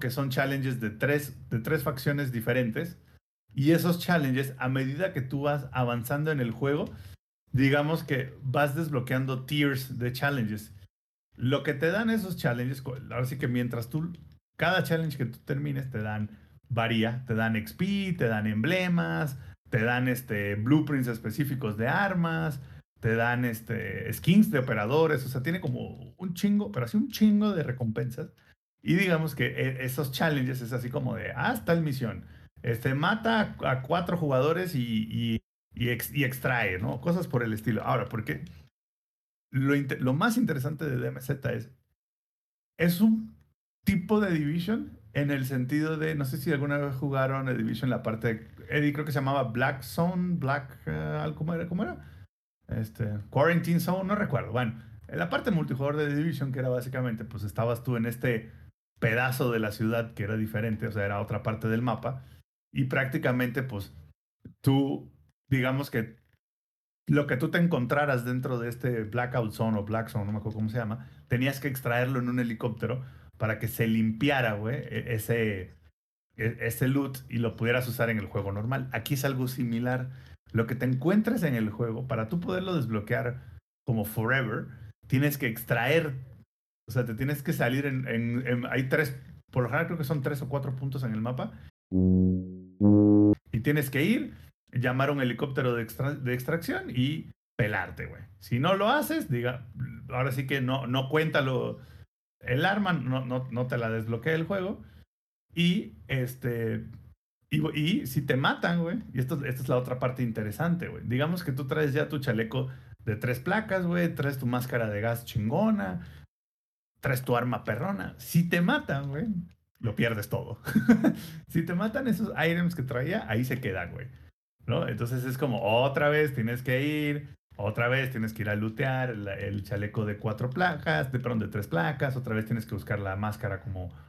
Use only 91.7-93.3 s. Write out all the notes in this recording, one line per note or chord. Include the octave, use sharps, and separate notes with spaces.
F#2
G#2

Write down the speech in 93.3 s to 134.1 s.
y tienes que ir, llamar a un helicóptero de, extracción y pelarte, güey. Si no lo haces, diga, ahora sí que no, no cuenta el arma, no, no, no te la desbloquea el juego. Y este. Y, si te matan, güey, y esto, esta es la otra parte interesante, güey. Digamos que tú traes ya tu chaleco de tres placas, güey, traes tu máscara de gas chingona, traes tu arma perrona. Si te matan, güey, lo pierdes todo. si te matan esos items que traía, ahí se quedan, güey. ¿No? Entonces es como otra vez tienes que ir, otra vez tienes que ir a lootear el, chaleco de cuatro placas, de pronto de tres placas, otra vez tienes que buscar la máscara como